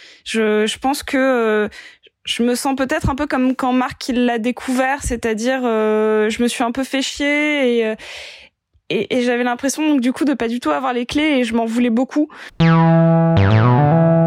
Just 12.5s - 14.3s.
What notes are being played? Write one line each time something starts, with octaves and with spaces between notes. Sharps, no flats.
E3
G2
A2
B2
D3
E3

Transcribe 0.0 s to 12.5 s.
Je, je pense que euh, je me sens peut-être un peu comme quand Marc il l'a découvert, c'est-à-dire euh, je me suis un peu fait chier et euh, et, et j'avais l'impression donc du coup de pas du tout avoir les clés et je m'en voulais beaucoup.